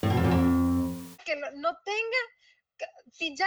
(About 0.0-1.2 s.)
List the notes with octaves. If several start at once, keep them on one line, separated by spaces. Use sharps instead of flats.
A2
B2
F2
A#2
F2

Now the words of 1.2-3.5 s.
que no tenga, si ya